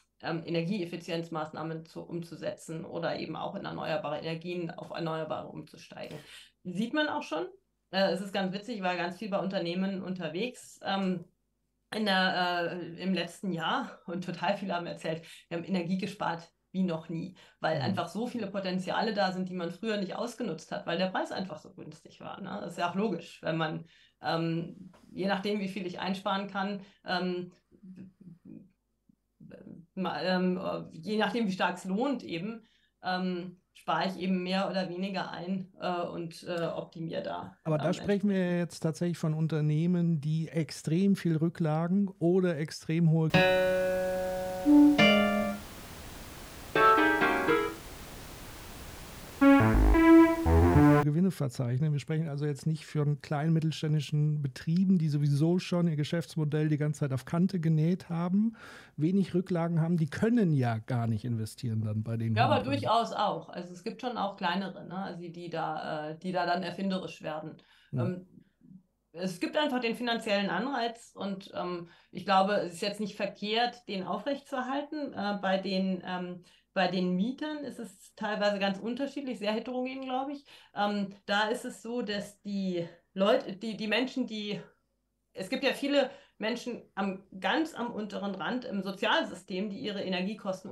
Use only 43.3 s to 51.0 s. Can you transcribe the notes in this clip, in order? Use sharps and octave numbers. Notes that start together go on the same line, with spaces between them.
F#3
D4
G#3 D5 F5
F#4 G4 A4 C#5 D#5 E5
D#4 G4 G#4 D5 E5
F#3 G#3 A#3 C#4 D#4 G4
E4 G#4 A#4
C#4
A2
G#1
E4
E2
F2
D3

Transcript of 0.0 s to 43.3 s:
ähm, Energieeffizienzmaßnahmen zu, umzusetzen oder eben auch in erneuerbare Energien auf erneuerbare umzusteigen. Sieht man auch schon. Äh, es ist ganz witzig, ich war ganz viel bei Unternehmen unterwegs. Ähm, in der, äh, im letzten Jahr und total viele haben erzählt, wir haben Energie gespart wie noch nie, weil mhm. einfach so viele Potenziale da sind, die man früher nicht ausgenutzt hat, weil der Preis einfach so günstig war. Ne? Das ist ja auch logisch, wenn man, ähm, je nachdem, wie viel ich einsparen kann, ähm, ähm, äh, je nachdem, wie stark es lohnt, eben, ähm, spare ich eben mehr oder weniger ein äh, und äh, optimiere da. Aber da sprechen wir jetzt tatsächlich von Unternehmen, die extrem viel Rücklagen oder extrem hohe